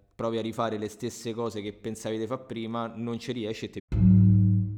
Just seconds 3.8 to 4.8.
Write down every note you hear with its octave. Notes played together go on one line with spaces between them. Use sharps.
G#2 F#3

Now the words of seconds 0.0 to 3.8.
provi a rifare le stesse cose che pensavi di fare prima, non ci riesci e ti